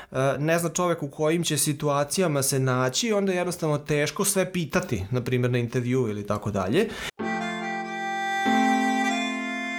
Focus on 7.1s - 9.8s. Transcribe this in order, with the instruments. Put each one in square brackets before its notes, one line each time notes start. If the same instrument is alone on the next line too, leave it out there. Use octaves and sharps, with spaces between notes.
[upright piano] F3 A3 [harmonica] G4
[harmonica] F4
G4
G4
[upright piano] A3 C4
[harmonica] G4
F4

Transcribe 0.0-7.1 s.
ne zna čovek u kojim će situacijama se naći onda jednostavno teško sve pitati, na primjer na intervju ili tako dalje.